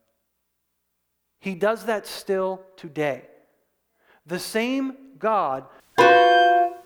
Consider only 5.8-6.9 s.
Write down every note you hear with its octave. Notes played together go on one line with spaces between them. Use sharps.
F4 F#4 B4 F5 B5 G6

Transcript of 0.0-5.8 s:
He does that still today. The same God